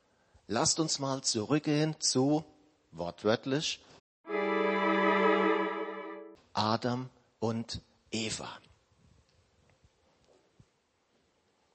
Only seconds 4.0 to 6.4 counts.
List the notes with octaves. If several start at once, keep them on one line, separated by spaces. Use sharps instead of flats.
G3 E4 G#4 A4 D5 B5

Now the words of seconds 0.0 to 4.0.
Lasst uns mal zurückgehen zu, wortwörtlich,